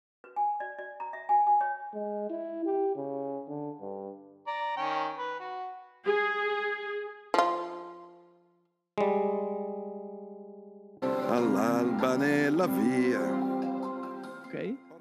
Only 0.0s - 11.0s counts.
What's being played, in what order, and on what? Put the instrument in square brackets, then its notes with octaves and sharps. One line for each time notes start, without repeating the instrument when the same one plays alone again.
[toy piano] B4
G#5
D5
D5
A#5
E5
G#5
G#5
C#5
[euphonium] G#3
E4
G4
C#3
D3
G2
[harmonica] D5 A#5
D#3 C#4 G5
B4
F#4
[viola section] G#4
[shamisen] F3 F4
[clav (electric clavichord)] G3 G#3